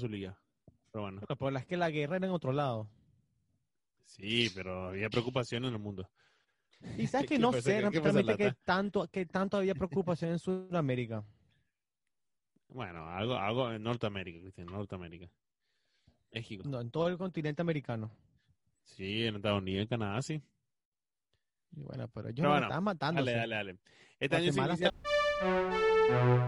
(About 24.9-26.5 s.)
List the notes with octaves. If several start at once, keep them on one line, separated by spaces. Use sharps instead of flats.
D5
F#3
A4
B2